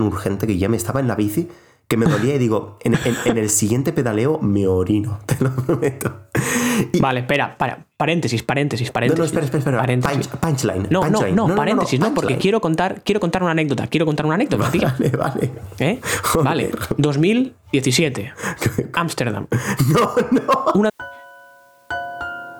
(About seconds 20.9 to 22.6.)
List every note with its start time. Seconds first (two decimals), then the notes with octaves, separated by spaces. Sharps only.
20.99 C#5 F5 B5 F#6
21.90 C#5 F5 B5 F#6
22.21 F6